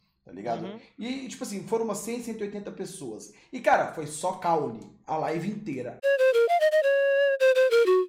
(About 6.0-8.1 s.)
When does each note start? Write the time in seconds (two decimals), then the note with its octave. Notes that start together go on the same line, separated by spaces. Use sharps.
6.03 C#5
6.18 C5
6.34 A#4
6.49 F5
6.60 D#5
6.72 D#5
6.83 C#5
7.40 C5
7.55 C5
7.71 A#4
7.86 F#4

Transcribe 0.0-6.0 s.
tá ligado? Uhum. E, tipo assim, foram umas 100, 180 pessoas. E, cara, foi só caule a live inteira.